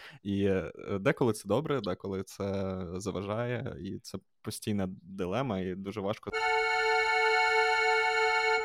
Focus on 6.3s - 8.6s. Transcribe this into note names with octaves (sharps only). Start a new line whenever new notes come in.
A4 F#5 F6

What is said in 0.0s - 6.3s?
І е, деколи це добре, деколи це заважає, і це постійна дилема, і дуже важко